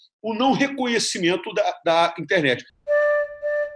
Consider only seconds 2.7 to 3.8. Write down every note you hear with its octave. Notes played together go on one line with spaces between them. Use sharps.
D5
D5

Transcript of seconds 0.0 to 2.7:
o não reconhecimento da, da, internet.